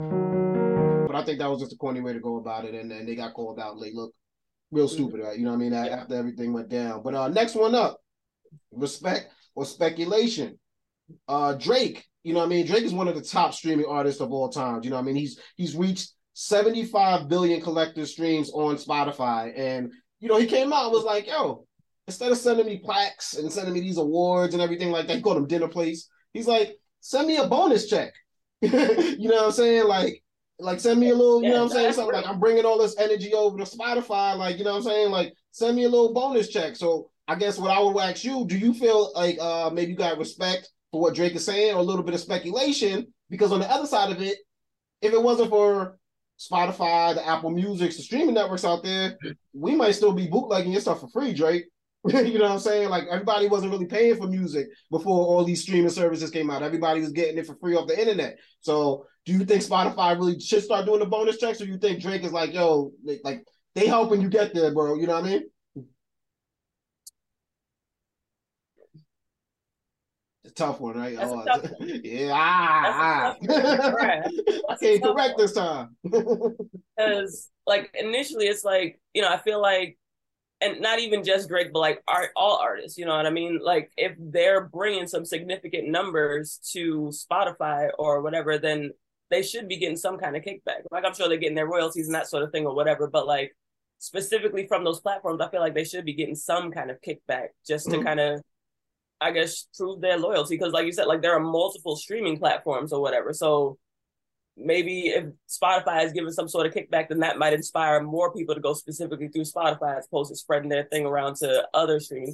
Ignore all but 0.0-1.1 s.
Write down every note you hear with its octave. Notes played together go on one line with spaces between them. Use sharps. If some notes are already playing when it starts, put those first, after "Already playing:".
Already playing: D#3
F#3
F#3
A#3
D#3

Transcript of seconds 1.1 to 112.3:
But I think that was just a corny way to go about it, and then they got called out. They look, real stupid, right? You know what I mean? Yeah. After everything went down. But uh, next one up, respect or speculation. Uh, Drake. You know what I mean? Drake is one of the top streaming artists of all times. You know what I mean? He's he's reached 75 billion collective streams on Spotify, and you know he came out and was like, "Yo." Instead of sending me plaques and sending me these awards and everything like that, he called them dinner plates. He's like, send me a bonus check. you know what I'm saying? Like, like send me a little, you know what I'm saying? Something like I'm bringing all this energy over to Spotify. Like, you know what I'm saying? Like, send me a little bonus check. So I guess what I would ask you, do you feel like uh maybe you got respect for what Drake is saying or a little bit of speculation? Because on the other side of it, if it wasn't for Spotify, the Apple Music, the streaming networks out there, we might still be bootlegging your stuff for free, Drake. you know what I'm saying? Like everybody wasn't really paying for music before all these streaming services came out. Everybody was getting it for free off the internet. So do you think Spotify really should start doing the bonus checks, or you think Drake is like, yo, like, they helping you get there, bro? You know what I mean? It's a tough one, right? That's Oh, tough one. yeah, ah, That's a tough one. Right. ah. Can't correct one. this time. because like initially it's like you know i feel like and not even just drake but like art all artists you know what i mean like if they're bringing some significant numbers to spotify or whatever then they should be getting some kind of kickback like i'm sure they're getting their royalties and that sort of thing or whatever but like specifically from those platforms i feel like they should be getting some kind of kickback just to Mhm. kind of i guess prove their loyalty because like you said like there are multiple streaming platforms or whatever so maybe if Spotify is giving some sort of kickback, then that might inspire more people to go specifically through Spotify as opposed to spreading their thing around to other streaming